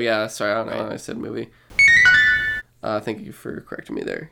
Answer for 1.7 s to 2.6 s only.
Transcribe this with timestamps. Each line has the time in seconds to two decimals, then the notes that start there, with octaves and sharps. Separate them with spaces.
1.79 C#7
1.88 A#6
1.97 B6
2.05 F#6
2.14 A6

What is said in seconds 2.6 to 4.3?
Uh, thank you for correcting me there.